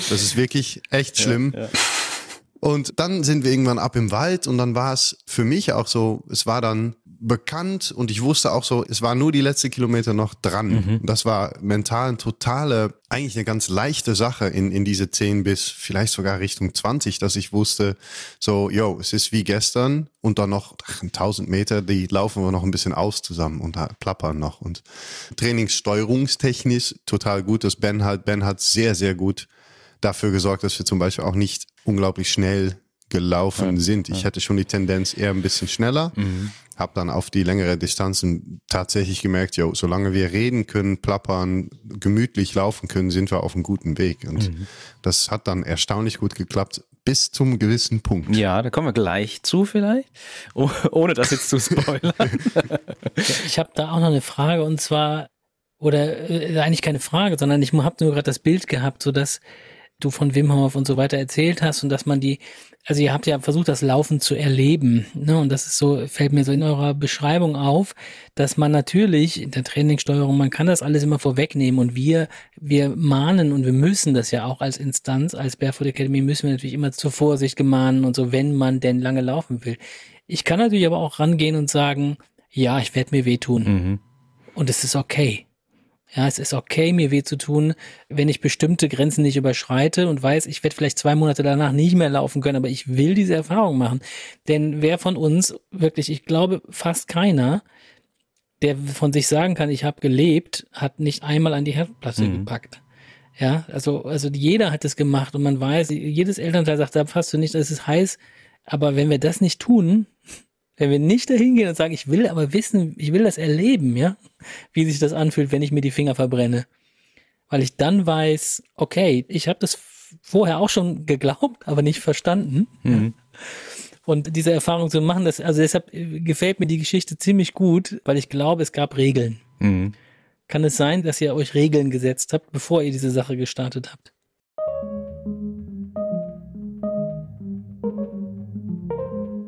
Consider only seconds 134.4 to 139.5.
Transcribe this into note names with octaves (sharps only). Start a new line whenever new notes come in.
D#5
D#2 C#5
G#3
D#2
D#2
G#3
D#2
F2
G3
F2
G#3 D#5
F3
C2
C2
G#3
C2
G#3 D#5
D#3
C#2
G#2
G3
G#2
C#2
G#3 A#4
C#2 C#5
G3
G#2
G#2
G#3
F3
C#2
A#4
G2 C5
G#3